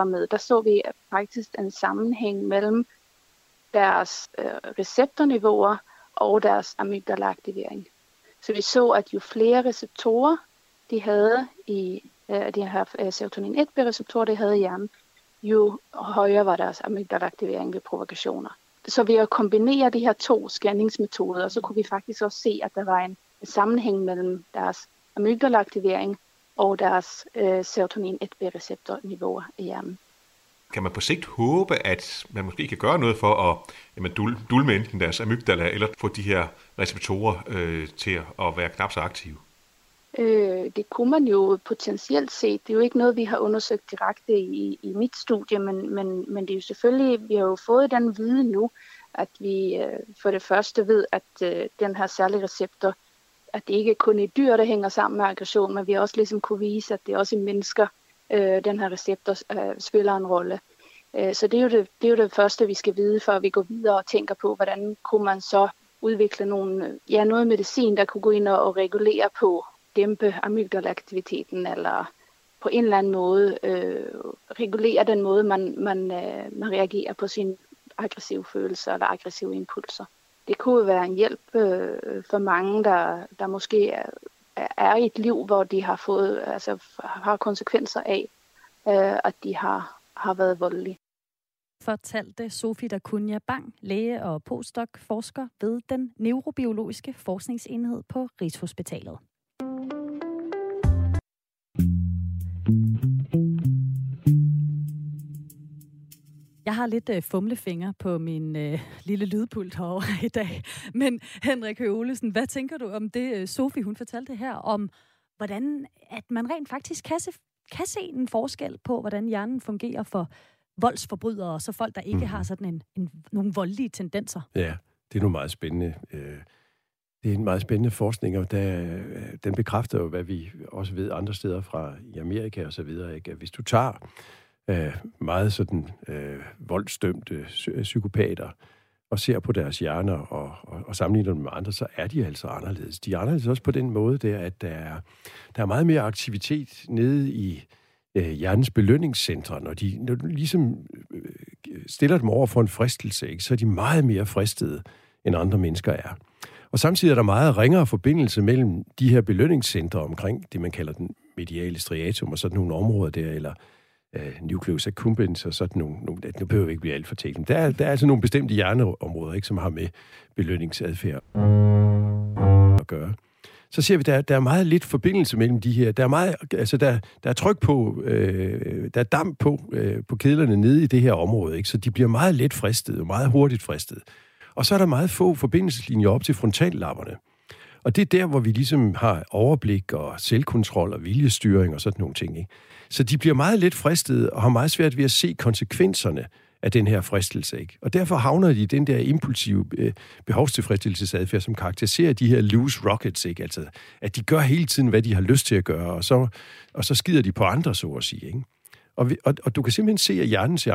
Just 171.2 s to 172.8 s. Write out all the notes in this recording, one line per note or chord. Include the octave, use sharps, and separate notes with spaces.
G#2
G2